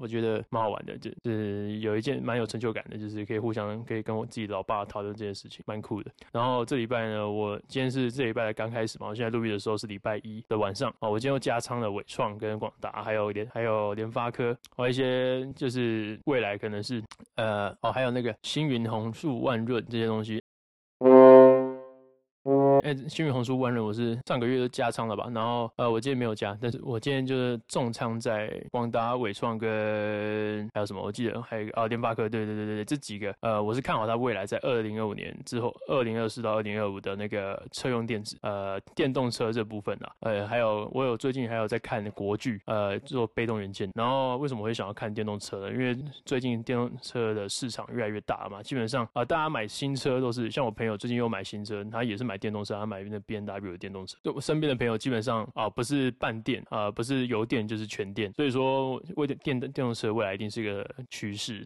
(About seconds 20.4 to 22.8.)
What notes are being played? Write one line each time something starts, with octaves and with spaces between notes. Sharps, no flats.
C3
C#3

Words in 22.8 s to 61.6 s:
哎，星云红树万润我是上个月都加仓了吧？然后呃，我今天没有加，但是我今天就是重仓在广达、伟创跟还有什么？我记得还有啊，联发科，对对对对对，这几个呃，我是看好它未来在二零二五年之后，二零二四到二零二五的那个车用电子呃电动车这部分啊，呃，还有我有最近还有在看国巨呃做被动元件，然后为什么会想要看电动车呢？因为最近电动车的市场越来越大嘛，基本上啊、大家买新车都是像我朋友最近又买新车，他也是买电动车，他买那 BMW 的电动车。就我身边的朋友基本上啊、不是半电啊、不是油电就就是全电，所以说为电电动车未来一定是一个趋势。